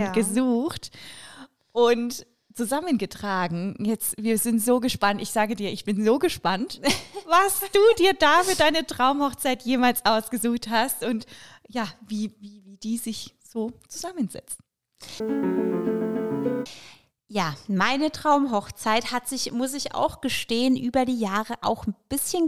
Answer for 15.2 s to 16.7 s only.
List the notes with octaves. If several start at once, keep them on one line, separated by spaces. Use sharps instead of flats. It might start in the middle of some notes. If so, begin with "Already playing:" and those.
Already playing: A3
C#4
F#3
A3
F3
A3
A3
A3
C#3
B3